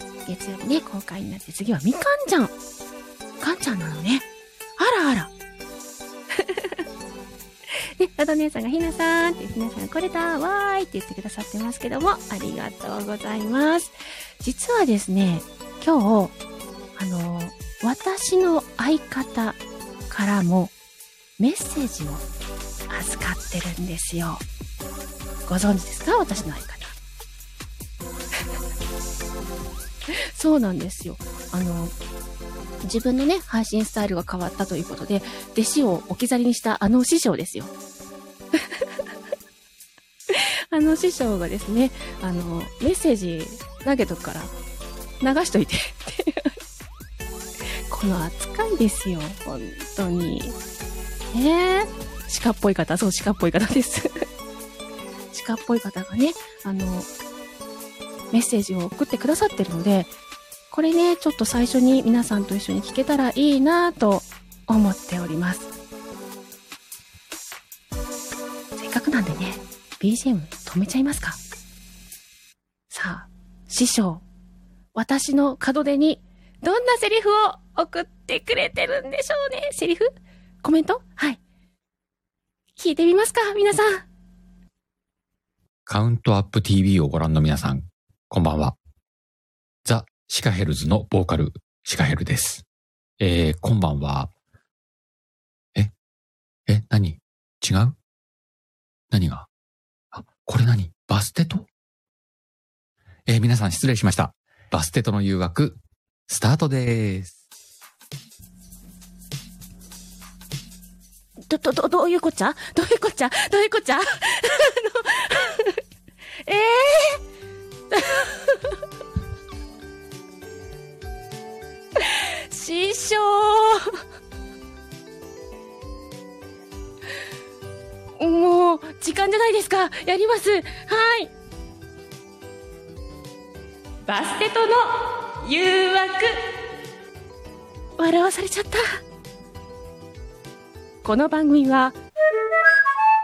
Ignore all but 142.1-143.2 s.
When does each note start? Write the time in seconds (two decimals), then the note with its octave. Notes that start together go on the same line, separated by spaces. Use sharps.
142.17 D#5
142.32 A4
142.51 E5
142.64 G#6
142.85 C#6
142.97 A5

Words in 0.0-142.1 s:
月曜日ね、公開になって、次はみかんちゃん。かんちゃんなのね。あらあら。ね、あと姉さんがひなさんって、ひなさんこれだわーいって言ってくださってますけども、ありがとうございます。実はですね、今日、あの、私の相方からもメッセージを預かってるんですよ。ご存知ですか？私の相方。そうなんですよ。あの、自分のね、配信スタイルが変わったということで、弟子を置き去りにしたあの師匠ですよ。あの師匠がですね、あの、メッセージ投げとくから、流しといてって。この扱いですよ、本当に。ねえ。鹿っぽい方、そう、鹿っぽい方です。鹿っぽい方がね、あの、メッセージを送ってくださってるので、これね、ちょっと最初に皆さんと一緒に聞けたらいいなぁと思っております。せっかくなんでね、BGM 止めちゃいますか さあ、師匠、私の門出にどんなセリフを送ってくれてるんでしょうね。セリフ？コメント？はい。聞いてみますか皆さん。カウントアップ TV をご覧の皆さん、こんばんは。ザ・シカヘルズのボーカル、シカヘルです。えー、今晩は、ええ、何？違う？何が？あ、これ何？バステト？えー、皆さん失礼しました。バステトの誘惑、スタートです。ど、ど、ど、どういうこっちゃ？どういうこっちゃ？どういうこっちゃ？あの、え えー、師匠。もう、時間じゃないですか。やります。はい。バステトの誘惑。笑わされちゃった。この番組は